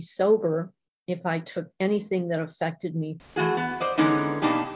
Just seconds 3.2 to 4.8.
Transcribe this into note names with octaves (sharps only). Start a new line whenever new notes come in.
E3 A3 F#4 G#4
B3
C5 D5 D#5
D3 E3 G#3 B3 C#4 D#4
B2 A#3 D4 D#4 G4